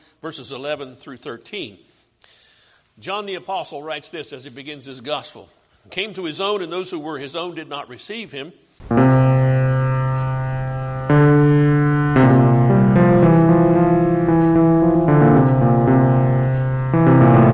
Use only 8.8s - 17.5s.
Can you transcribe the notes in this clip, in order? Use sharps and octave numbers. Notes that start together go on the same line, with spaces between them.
A#2
C3
D3
C3
A#2
C3
G3
F3
E3
F3
F3
E3
E3
F3
E3
D3
A#2
C3
A#2
C3
E3
C3
A#2
A2